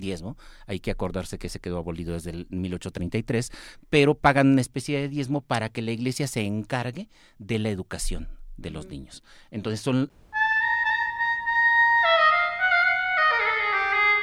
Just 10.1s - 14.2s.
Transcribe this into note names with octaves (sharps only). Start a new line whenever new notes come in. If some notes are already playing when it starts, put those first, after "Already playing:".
A5
A#5
A5
A#5
A#5
A#5
E5
D#5
F5
F#5
F5
F#5
D#5
A#4
G#4
A4
G#4
G4
G#4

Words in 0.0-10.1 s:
diezmo, hay que acordarse que se quedó abolido desde el 1833, pero pagan una especie de diezmo para que la iglesia se encargue de la educación de los niños. Entonces son,